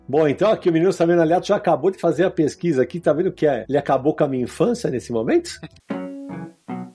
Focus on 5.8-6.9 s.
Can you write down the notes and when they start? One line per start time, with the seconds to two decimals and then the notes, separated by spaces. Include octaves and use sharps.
5.90 F#2 G#3 C#4
5.94 F#3
6.29 F#2 C#3 E3
6.68 B1 B2 F#3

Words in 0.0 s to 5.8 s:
Bom, então aqui o menino Sabino Aliato já acabou de fazer a pesquisa aqui, tá vendo que é? Ele acabou com a minha infância nesse momento?